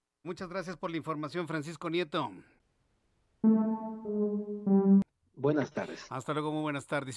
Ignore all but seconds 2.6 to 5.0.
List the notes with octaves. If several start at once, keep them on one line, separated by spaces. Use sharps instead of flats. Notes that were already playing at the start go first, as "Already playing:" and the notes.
A3
G#3
G3